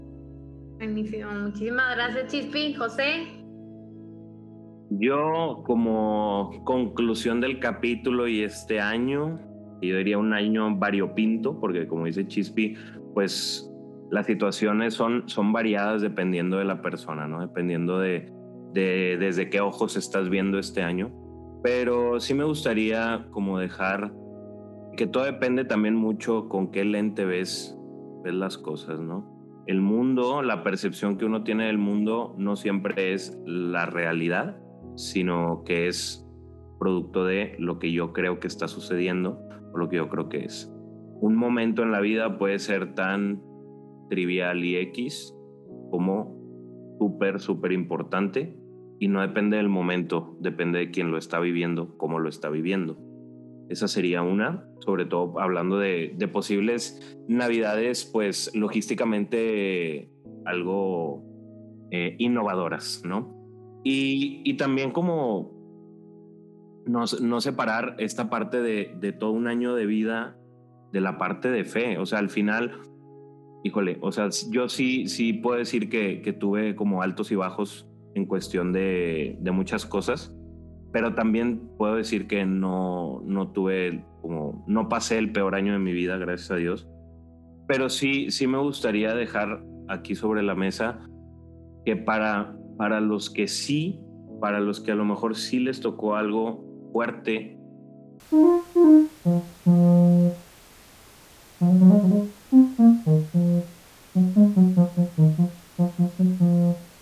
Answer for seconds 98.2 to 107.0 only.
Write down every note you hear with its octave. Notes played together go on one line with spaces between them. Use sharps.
D#4
F4
F4
D#4
F3
F3
F3
F#3
F#3
G#3
F#3
G#3
C4
A#3
D#3
F3
F#3
G#3
F#3
F3
F3
D#3
F3
F3
F3
F#3
F3